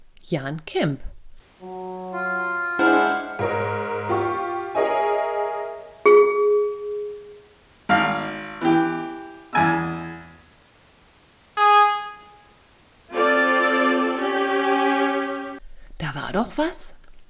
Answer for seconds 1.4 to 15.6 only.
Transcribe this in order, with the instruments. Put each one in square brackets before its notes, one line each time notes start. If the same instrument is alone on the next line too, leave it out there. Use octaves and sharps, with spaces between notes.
[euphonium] F#3
[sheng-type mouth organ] F4
[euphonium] G#3 [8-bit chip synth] D4 E4 C5 [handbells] F#5 F6
[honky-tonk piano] G#2 A#4 C#5
F4 G4 C#6
G#4 A#4 C#5 D#5 E5 G#5
[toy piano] G#4
[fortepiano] G#1 F5
E3 G4
E2 G#5 E6
[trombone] G#4
[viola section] C4 F4 A4 D5
C#4 G4